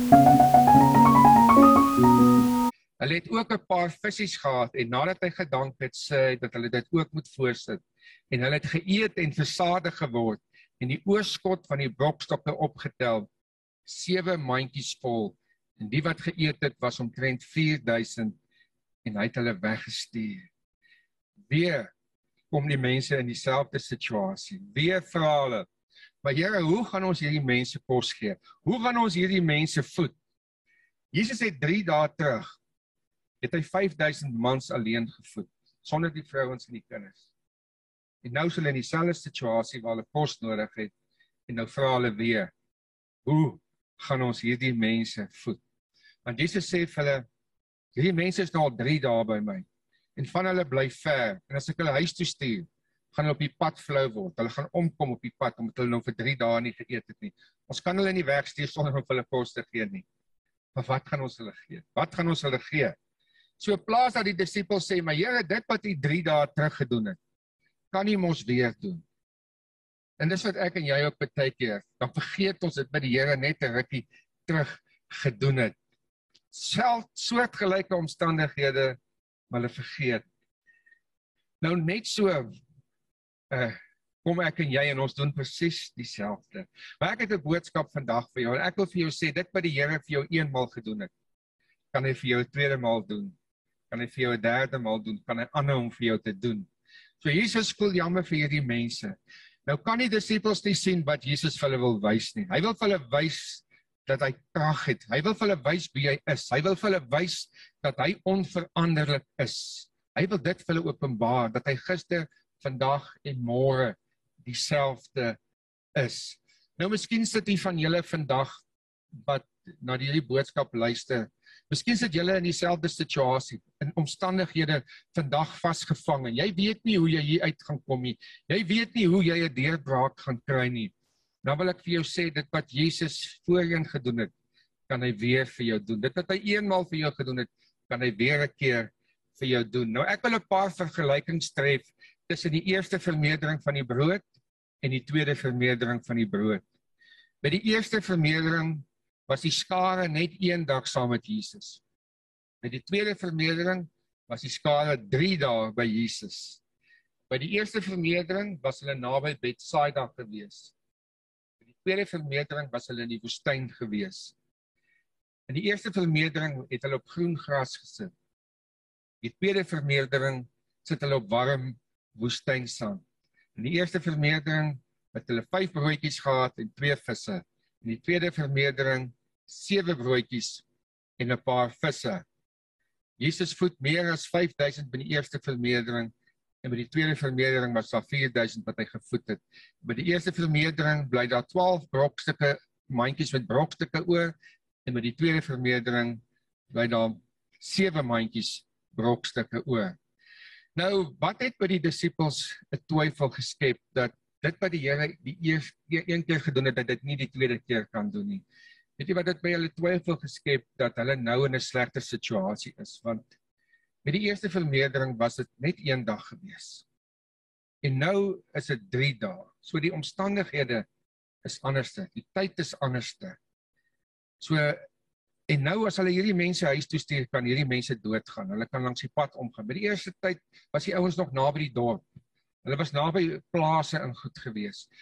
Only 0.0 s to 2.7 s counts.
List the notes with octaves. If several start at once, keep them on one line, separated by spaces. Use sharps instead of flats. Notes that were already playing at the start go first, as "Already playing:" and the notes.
Already playing: B3
C#3 F5
F#5
C#3
F#5
B3 F#5
G#5
C#3
A#5
A#3 A#5
C#6
A#3 B5
G#5
A#3 A#5
C#6
C#4
D#6
C#4 C#6
B2
A#5
B3
B3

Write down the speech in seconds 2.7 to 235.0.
Hulle het ook 'n paar visse gehad en nadat hy gedank het, sê hy dat hulle dit ook moet voorsit. En hulle het geëet en versadig geword en die oorskot van die brokstukke opgetel, sewe mandjies vol. En die wat geëet het was omtrent 4000 en hy het hulle weggestuur. Weer kom die mense in dieselfde situasie. Weer vra hulle: "Maar Here, hoe gaan ons hierdie mense kos gee? Hoe gaan ons hierdie mense voed?" Jesus het 3 dae terug het hy 5000 mans alleen gevoed sonder die vrouens en die kinders. En nou is hulle in dieselfde situasie waar hulle kos nodig het En nou vra hulle weer: "Hoe gaan ons hierdie mense voed?" Want Jesus sê vir hulle: "Hierdie mense is nou al 3 dae by my en van hulle bly ver. En as ek hulle huis toe stuur, gaan hulle op die pad flou word. Hulle gaan omkom op die pad omdat hulle nou vir 3 dae nie geëet het nie. Ons kan hulle nie wegstuur sonder om hulle kos te gee nie. Maar wat gaan ons hulle gee? Wat gaan ons hulle gee? So plaas dat die disippels sê, "Maar Here, dit wat U 3 dae terug gedoen het, kan U mos weer doen." En dis wat ek en jy ook baie keer, dan vergeet ons dit by die Here net 'n rukkie terug gedoen het. Self soortgelyke omstandighede, maar hulle vergeet. Nou net so uh kom ek en jy en ons doen presies dieselfde. Maar ek het 'n boodskap vandag vir jou en ek wil vir jou sê dit wat die Here vir jou eenmal gedoen het, kan hy vir jou 'n tweede maal doen. Kan hy vir jou 'n derde maal doen, kan hy aanhou om vir jou te doen. So Jesus voel jammer vir hierdie mense. Nou kan die disippels nie sien wat Jesus vir hulle wil wys nie. Hy wil vir hulle wys dat hy krag het. Hy wil vir hulle wys wie hy is. Hy wil vir hulle wys dat hy onveranderlik is. Hy wil dit vir hulle openbaar dat hy gister vandag en môre dieselfde is. Nou miskien sit jy van julle vandag wat na hierdie boodskap luister. Miskien sit julle in dieselfde situasie, in omstandighede vandag vasgevang en jy weet nie hoe jy hier uit gaan kom nie. Jy weet nie hoe jy 'n deurbraak gaan kry nie. Dan wil ek vir jou sê dit wat Jesus voorheen gedoen het, kan hy weer vir jou doen. Dit wat hy eenmaal vir jou gedoen het, kan hy weer 'n keer vir jou doen. Nou ek wil 'n paar vergelykings tref tussen die eerste vermeerdering van die brood en die tweede vermeerdering van die brood. By die eerste vermeerdering was die skare net een dag saam met Jesus. By die tweede vermeerdering was die skare 3 dae by Jesus. By die eerste vermeerdering was hulle naby Betsaida gewees. By die tweede vermeerdering was hulle in die woestyn gewees. In die eerste vermeerdering het hulle op groen gras gesit. Die tweede vermeerdering sit hulle op warm woestynsand. In die eerste vermeerdering het hulle 5 broodjies gehad en 2 visse. In die tweede vermeerdering 7 broodjies en 'n paar visse. Jesus voed meer as 5000 by die eerste vermeerdering en by die tweede vermeerdering was daar 4000 wat hy gevoed het. By die eerste vermeerdering bly daar 12 brokstukke mandjies met brokstukke oor en by die tweede vermeerdering bly daar 7 mandjies brokstukke oor. Nou, wat het by die disippels 'n twyfel geskep dat dit wat die Here die eerste een keer gedoen het, dat dit nie die tweede keer kan doen nie? Weet jy wat dit by hulle twyfel geskep dat hulle nou in 'n slegter situasie is? Want met die eerste vermeerdering was dit net een dag gewees. En nou is dit 3 dae. So die omstandighede is anderste. Die tyd is anderste. So En nou as hulle hierdie mense huis toe stuur, kan hierdie mense doodgaan. Hulle kan langs die pad omgaan. By die eerste tyd was die ouens nog naby die dorp. Hulle was naby plase in goed gewees.